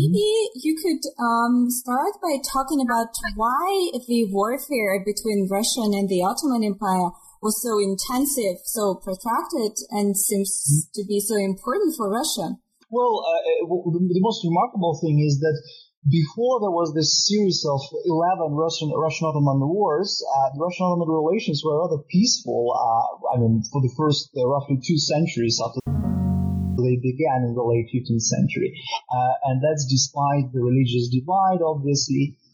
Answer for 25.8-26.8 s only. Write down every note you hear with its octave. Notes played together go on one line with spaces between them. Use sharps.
F2 C#3 A#3
G#3
F#3 A#3